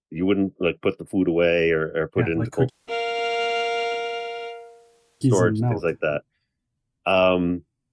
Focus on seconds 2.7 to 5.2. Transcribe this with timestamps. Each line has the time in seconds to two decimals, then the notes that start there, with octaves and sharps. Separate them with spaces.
2.89 A#4 F5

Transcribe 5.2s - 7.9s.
storage and things like that. Um,